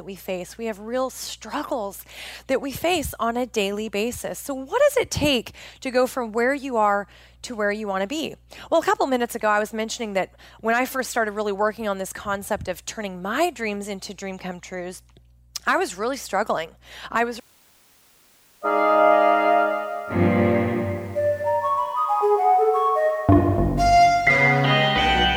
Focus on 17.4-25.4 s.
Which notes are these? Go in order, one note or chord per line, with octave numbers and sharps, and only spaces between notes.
G#3 D#4 G#4 D5 D#5 F5
G2 A#2 F3
D5
A#5
C#6
B5
D#6
G#5
G#4
F#5
A4
C#6
D#5
G2 F4
G1
F5
C#3 B3 B6 C7
G#3 G4 D#5
B1 B4 F#5 G5 A5